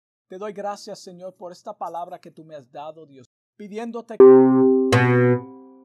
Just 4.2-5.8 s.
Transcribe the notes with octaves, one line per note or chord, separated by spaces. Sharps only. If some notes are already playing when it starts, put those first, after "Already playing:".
Already playing: C3
B2